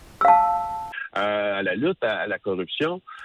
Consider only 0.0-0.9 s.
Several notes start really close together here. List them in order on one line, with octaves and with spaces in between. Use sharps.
E6 F5 A5